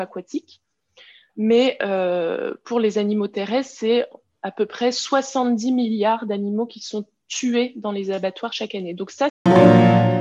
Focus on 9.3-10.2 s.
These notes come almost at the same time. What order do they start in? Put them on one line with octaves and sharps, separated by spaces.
F3 F#3 A#2 D4